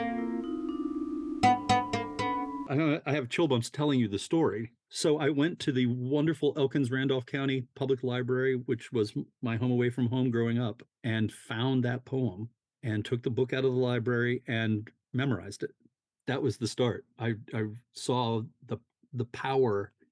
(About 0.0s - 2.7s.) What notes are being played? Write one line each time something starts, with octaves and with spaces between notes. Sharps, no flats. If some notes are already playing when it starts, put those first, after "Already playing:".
Already playing: A#3 C4
F4
E4
D#4
D4
B3
B3
A#3
B3 C#4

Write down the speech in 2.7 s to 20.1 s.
I have chill bumps telling you the story. So I went to the wonderful Elkins Randolph County Public Library, which was my home away from home growing up, and found that poem and took the book out of the library and memorized it. That was the start. I, I saw the the power